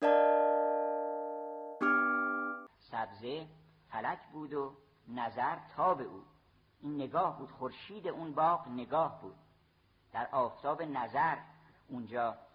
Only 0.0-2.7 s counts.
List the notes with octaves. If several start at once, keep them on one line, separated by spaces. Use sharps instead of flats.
D4 A#4 D5 D#5 F5 A5
B3 D4 G4 D6 F6